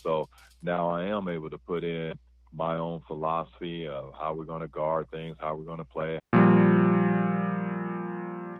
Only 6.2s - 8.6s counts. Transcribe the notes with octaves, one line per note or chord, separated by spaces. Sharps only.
A#2 F3 G3